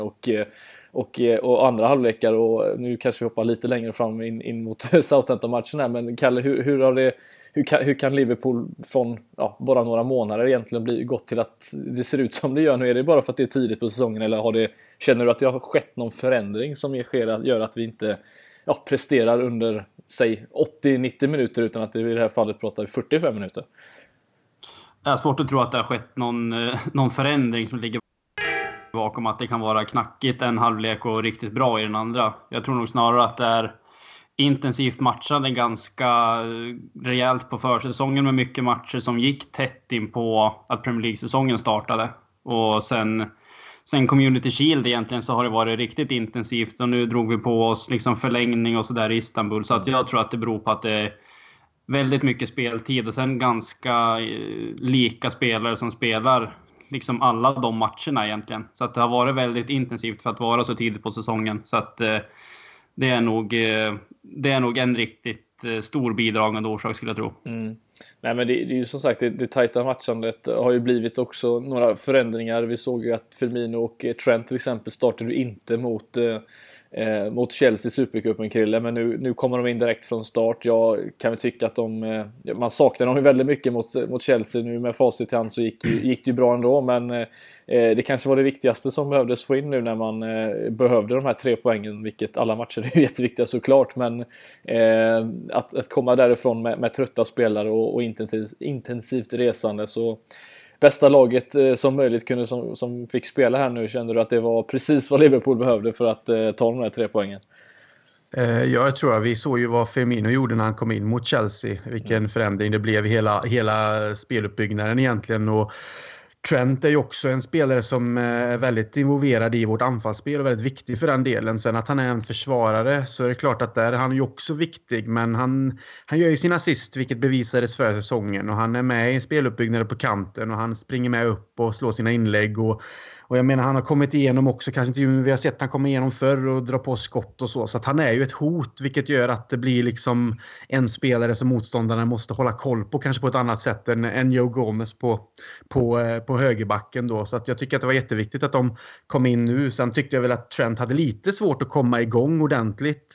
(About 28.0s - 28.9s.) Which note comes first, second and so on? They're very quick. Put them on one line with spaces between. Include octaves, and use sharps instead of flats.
G#4 A#4 E4 G4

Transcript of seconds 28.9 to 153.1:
bakom att det kan vara knackigt en halvlek och riktigt bra i den andra. Jag tror nog snarare att det är intensivt matchade ganska rejält på försäsongen med mycket matcher som gick tätt in på att Premier League-säsongen startade. Och sen, sen Community Shield egentligen så har det varit riktigt intensivt och nu drog vi på oss liksom förlängning och sådär i Istanbul. Så att jag tror att det beror på att det är väldigt mycket speltid och sen ganska eh, lika spelare som spelar liksom alla de matcherna egentligen. Så att det har varit väldigt intensivt för att vara så tidigt på säsongen. Så att eh, det är nog, eh, det är nog en riktigt eh, stor bidragande orsak skulle jag tro. Mm. Nej men det, det, är ju som sagt det, det tajta matchandet har ju blivit också några förändringar. Vi såg ju att Firmino och eh, Trent till exempel startade inte mot eh, mot Chelsea i Supercupen, Krille. Men nu, nu kommer de in direkt från start. Jag kan väl tycka att de... Eh, man saknar dem ju väldigt mycket mot, mot Chelsea. Nu med facit i hand så gick, gick det ju bra ändå. Men eh, det kanske var det viktigaste som behövdes få in nu när man eh, behövde de här tre poängen. Vilket alla matcher är jätteviktiga såklart. Men eh, att, att komma därifrån med, med trötta spelare och, och intensivt, intensivt resande så bästa laget eh, som möjligt kunde, som, som fick spela här nu. Kände du att det var precis vad Liverpool behövde för att eh, ta de här tre poängen? Eh, ja, jag tror att vi såg ju vad Firmino gjorde när han kom in mot Chelsea. Vilken mm. förändring det blev i hela, hela speluppbyggnaden egentligen. Och Trent är ju också en spelare som eh, är väldigt involverad i vårt anfallsspel och väldigt viktig för den delen. Sen att han är en försvarare så är det klart att där är han ju också viktig. Men han, han gör ju sin assist, vilket bevisades förra säsongen. Och han är med i speluppbyggnaden på kanten och han springer med upp och slår sina inlägg. Och och jag menar han har kommit igenom också, kanske inte vi har sett han komma igenom förr och dra på skott och så. Så han är ju ett hot vilket gör att det blir liksom en spelare som motståndarna måste hålla koll på kanske på ett annat sätt än, än Joe Gomez på, på, eh, på högerbacken då. Så att jag tycker att det var jätteviktigt att de kom in nu. Sen tyckte jag väl att Trent hade lite svårt att komma igång ordentligt.